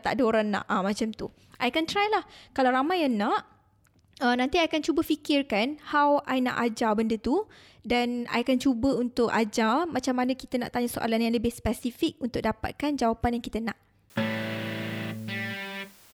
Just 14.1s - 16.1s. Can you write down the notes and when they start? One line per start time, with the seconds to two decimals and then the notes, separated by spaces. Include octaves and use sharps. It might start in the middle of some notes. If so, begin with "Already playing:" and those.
14.17 A2 E3 G3
15.28 G3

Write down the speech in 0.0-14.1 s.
tak ada orang nak. Ah ha, macam tu. I can try lah. Kalau ramai yang nak, Uh, nanti I akan cuba fikirkan how I nak ajar benda tu dan I akan cuba untuk ajar macam mana kita nak tanya soalan yang lebih spesifik untuk dapatkan jawapan yang kita nak.